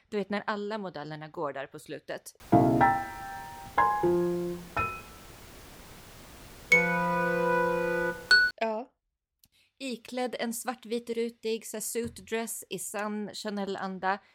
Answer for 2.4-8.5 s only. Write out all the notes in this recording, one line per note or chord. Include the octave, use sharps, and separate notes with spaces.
B1 C#3 E4 F5
G5 A#5 E6 A6 B6
G#5 A#5 C6 G#6
F3
E6 D#7
F3 B4 C#7
F#6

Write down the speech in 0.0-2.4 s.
Du vet när alla modellerna går där på slutet.